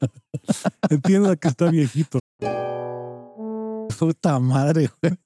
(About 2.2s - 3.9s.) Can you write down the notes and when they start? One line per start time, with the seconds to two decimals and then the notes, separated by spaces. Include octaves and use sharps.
2.42 B2 G#4 D5 G5
3.37 A3